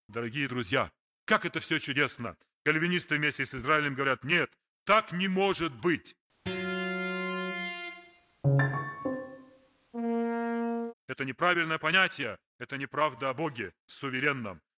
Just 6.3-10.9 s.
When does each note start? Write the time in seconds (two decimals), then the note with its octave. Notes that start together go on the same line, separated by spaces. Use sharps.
6.47 F#3 F4
8.44 C#3
8.59 A6
8.73 C#6
9.05 C4
9.96 A#3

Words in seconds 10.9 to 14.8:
Это неправильное понятие, это неправда о Боге, суверенном.